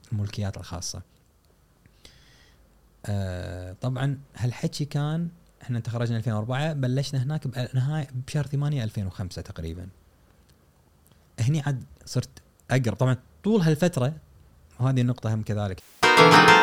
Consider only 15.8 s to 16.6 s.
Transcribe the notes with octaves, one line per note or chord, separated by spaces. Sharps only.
B3 D#4 F#4 A#4 C5
B2 D3 E3 A#3 E5 F5
F#3 G#3 C4 D#4 F4 F#4
A#4 C5 F5 A5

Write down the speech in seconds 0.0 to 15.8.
الملكيات الخاصة. آه طبعا هالحكي كان إحنا تخرجنا 2004 بلشنا هناك بنهايه بشهر 8 2005 تقريبا. هني عاد صرت أقرب. طبعا طول هالفترة وهذه النقطة هم كذلك